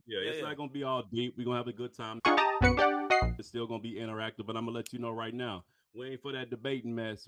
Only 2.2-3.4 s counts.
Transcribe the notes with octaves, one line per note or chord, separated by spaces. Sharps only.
D4 D#4 F4 G#4 F#5 C#6
G4 D#5 A5 A#5 D#6
A#1 F#2 B3 F#4 B4 C#7
D4 G4 D5 F#5
F#4 D#5 F#5 C7
A#1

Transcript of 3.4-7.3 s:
It's still gonna be interactive, but I'm gonna let you know right now. We ain't for that debating mess.